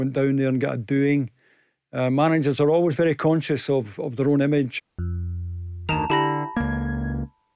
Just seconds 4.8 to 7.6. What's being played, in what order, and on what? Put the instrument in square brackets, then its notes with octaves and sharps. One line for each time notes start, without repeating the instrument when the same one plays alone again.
[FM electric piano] F2
[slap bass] D2 D#3 [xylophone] A5 A#5
[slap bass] D3 [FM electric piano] E4 G4 [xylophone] A5 B5 A#6
[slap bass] C#2 A#3 [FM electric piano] G#6